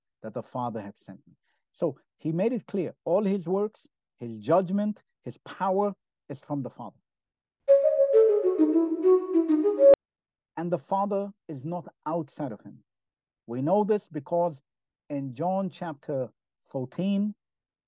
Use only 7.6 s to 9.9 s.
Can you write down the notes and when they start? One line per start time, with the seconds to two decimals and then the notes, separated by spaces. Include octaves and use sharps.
7.68 C#5
7.83 D#5
7.98 C#5
8.13 A4
8.28 G#4
8.43 F#4
8.58 D#4
8.73 E4
9.03 F#4
9.34 E4
9.49 D#4
9.63 G#4
9.79 C#5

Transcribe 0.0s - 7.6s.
that the Father had sent me. So he made it clear all his works, his judgment, his power, is from the Father.